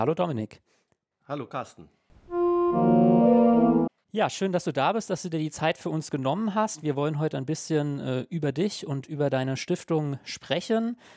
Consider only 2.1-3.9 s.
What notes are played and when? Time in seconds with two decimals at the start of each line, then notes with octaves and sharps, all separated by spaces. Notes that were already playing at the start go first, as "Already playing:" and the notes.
2.30 F4
2.73 D#3 F3 F#3 A#3
3.21 B4 D5
3.53 E3 A3 B3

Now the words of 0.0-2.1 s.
Hallo Dominik. Hallo Carsten.